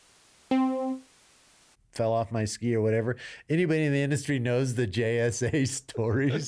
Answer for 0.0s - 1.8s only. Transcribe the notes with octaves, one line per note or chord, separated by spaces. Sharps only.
C4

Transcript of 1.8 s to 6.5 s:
fell off my ski or whatever. Anybody in the industry knows the JSA stories.